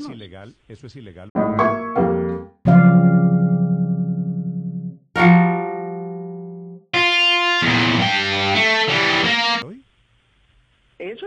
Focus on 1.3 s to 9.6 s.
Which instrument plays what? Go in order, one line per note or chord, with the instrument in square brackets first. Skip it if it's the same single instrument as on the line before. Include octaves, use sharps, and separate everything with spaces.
[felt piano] G#1 A2 D#5
A#3 E5 C#6 G#6
F2 G3 A#3 F5
[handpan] C#3 F3 F#3 C4 D5 F5
[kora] F3 G3 F#4 A#4
[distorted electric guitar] F4
E2 A#2
G2 G5
A3
E3 G3
A#3 A#4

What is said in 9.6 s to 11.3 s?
hoy? Eso